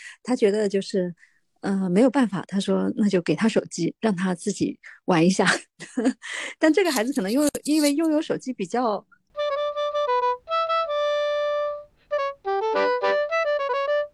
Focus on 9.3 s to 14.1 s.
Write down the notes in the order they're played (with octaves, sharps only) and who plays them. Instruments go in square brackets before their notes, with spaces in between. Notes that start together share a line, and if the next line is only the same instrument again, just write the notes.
[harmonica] D5
C#5
D5
D5
D5
B4
B4
E5
E5
D5
D5
C#5
G4
A4
D4 G4 B4
G4 B4 D5
E5
D5
C#5
B4
C#5
D5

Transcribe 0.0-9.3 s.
他觉得就是呃没有办法，他说那就给他手机让他自己玩一下，但这个孩子可能因为因为拥有手机比较